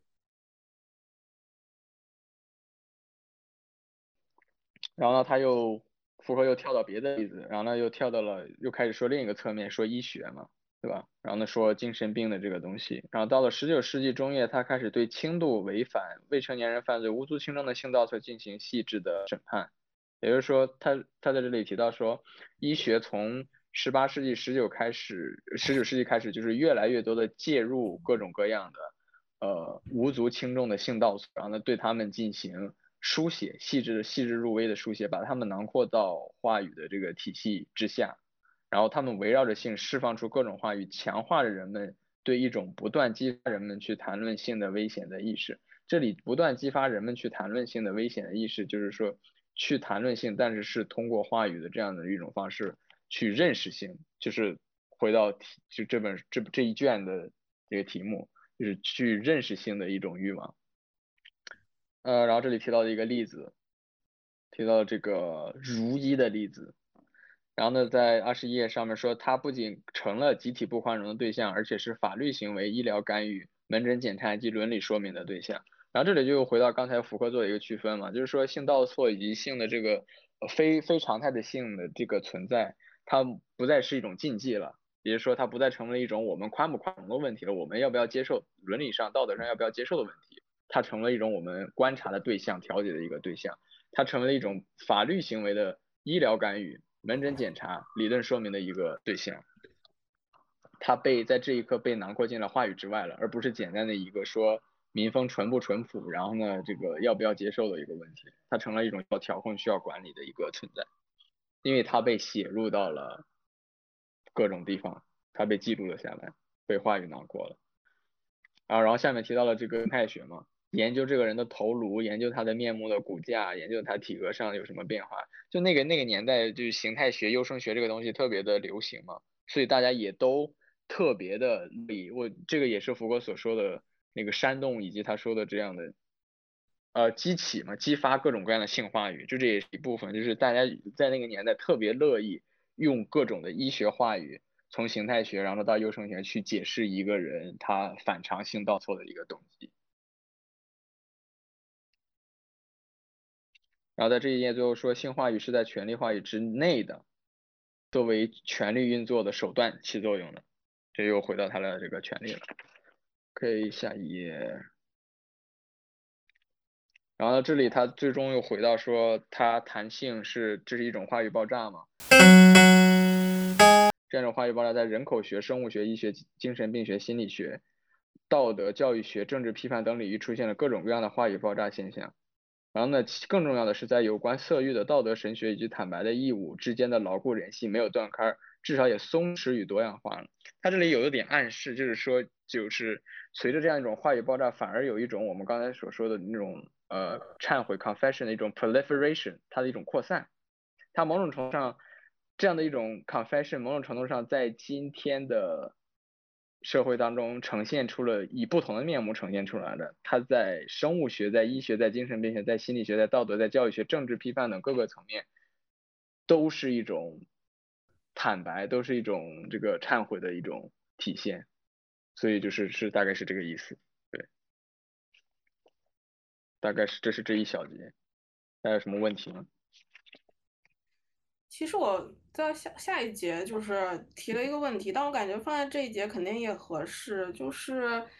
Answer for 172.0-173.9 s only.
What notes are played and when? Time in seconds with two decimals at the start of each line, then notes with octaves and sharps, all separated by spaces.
172.12 C4 C5
172.20 F#3 F#4
172.55 F#3 F#4
173.60 G#3 G#4